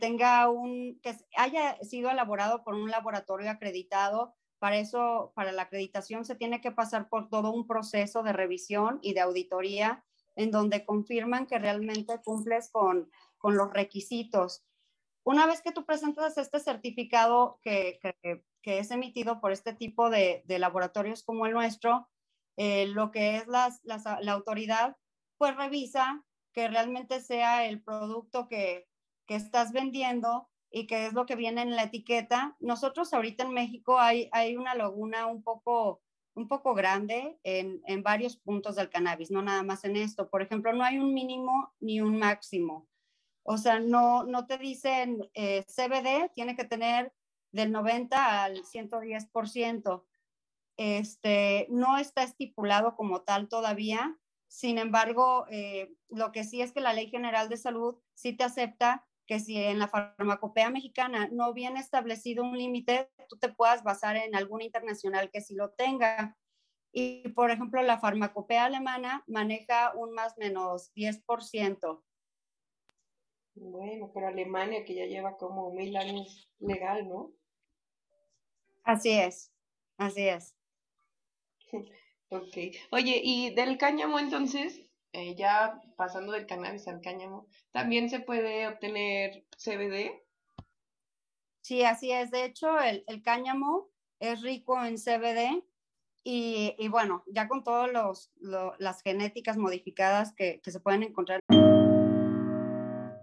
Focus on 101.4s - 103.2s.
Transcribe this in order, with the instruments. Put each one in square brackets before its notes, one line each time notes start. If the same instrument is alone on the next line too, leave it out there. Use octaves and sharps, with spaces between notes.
[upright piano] G#2 B2 D#4 G7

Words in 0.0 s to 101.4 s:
tenga un, que haya sido elaborado por un laboratorio acreditado para eso, para la acreditación se tiene que pasar por todo un proceso de revisión y de auditoría en donde confirman que realmente cumples con, con los requisitos. Una vez que tú presentas este certificado que, que, es emitido por este tipo de, de laboratorios como el nuestro, eh, lo que es las, las, la autoridad, pues revisa que realmente sea el producto que, que estás vendiendo y qué es lo que viene en la etiqueta. Nosotros ahorita en México hay, hay una laguna un poco, un poco grande en, en, varios puntos del cannabis, no nada más en esto. Por ejemplo, no hay un mínimo ni un máximo. O sea, no, no te dicen eh, CBD tiene que tener del 90 al 110%. Este, no está estipulado como tal todavía. Sin embargo, eh, lo que sí es que la Ley General de Salud sí te acepta que si en la farmacopea mexicana no viene establecido un límite, tú te puedas basar en alguna internacional que sí lo tenga. Y, por ejemplo, la farmacopea alemana maneja un más menos 10%. Bueno, pero Alemania que ya lleva como mil años legal, ¿no? Así es, así es. ok. Oye, ¿y del cáñamo entonces? Eh, ya pasando del cannabis al cáñamo, ¿también se puede obtener CBD? Sí, así es. De hecho, el, cáñamo es rico en CBD Y, bueno, ya con todas las genéticas modificadas que, que, se pueden encontrar